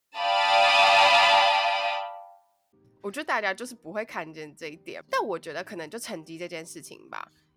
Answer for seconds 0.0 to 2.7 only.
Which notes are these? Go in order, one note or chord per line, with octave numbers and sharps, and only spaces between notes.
D5 F5 G5 A5 B5 D#6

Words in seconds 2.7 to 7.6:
我觉得大家就是不会看见这一点，但我觉得可能就成绩这件事情吧，